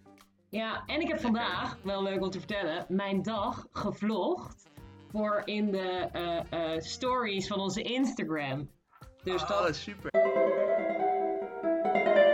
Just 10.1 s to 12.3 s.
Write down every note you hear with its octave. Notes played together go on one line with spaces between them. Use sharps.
G4 E5
C5
E4 C5
C#5
A#4 D#5
E5
E4 F5
F5
G4 F#5
E4
A#4
E4
A4 F#5
F5
F4 D#5
D5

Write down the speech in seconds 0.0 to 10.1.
Ja, en ik heb vandaag, wel leuk om te vertellen, mijn dag gevlogd voor in de eh, eh, stories van onze Instagram. Dus oh, dat, super.